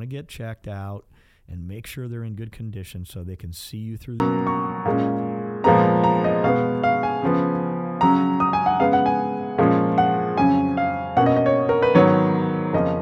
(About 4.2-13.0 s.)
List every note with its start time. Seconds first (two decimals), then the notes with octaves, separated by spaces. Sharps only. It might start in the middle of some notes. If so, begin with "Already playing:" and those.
Already playing: B2 F#3 A#3 C#4 A#5
4.47 C#6
4.85 A#2 G#3 C#4
5.64 A#2 F3 G#3 B3 A#5
6.04 A#5
6.24 D#5
6.44 B2 G#3 B3 F5
6.83 F5
7.03 G#5
7.22 C#3 F3 B3
8.01 C#3 F#3 C#4 A#5
8.40 D#6
8.53 G#5
8.66 F#5
8.80 C#3 G#3 B3 F5
8.93 F#5
9.06 G#5
9.58 A#2 F3 G#3 C#4
9.98 F#5
10.37 F2 C#3 F#3 C#4 G#5
10.77 F5
11.17 B2 A#3 C#4 F#5
11.26 D#5
11.36 D#5
11.46 C#5
11.69 A#4
11.82 B4
11.94 G#2 D#3 F#3 B3 C#5
12.73 F2 C#3 F3 A#3 C#4 D#5